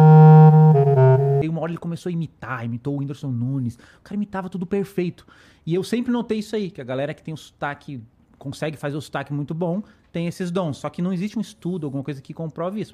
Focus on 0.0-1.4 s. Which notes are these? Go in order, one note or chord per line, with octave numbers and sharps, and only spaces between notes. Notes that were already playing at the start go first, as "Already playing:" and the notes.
Already playing: D#3
D#3
C#3
C#3
C3
C#3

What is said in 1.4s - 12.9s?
aí uma hora ele começou a imitar, imitou o Whindersson Nunes. O cara imitava tudo perfeito. E eu sempre notei isso aí, que a galera que tem o sotaque, consegue fazer o sotaque muito bom, tem esses dons. Só que não existe um estudo, alguma coisa que comprove isso.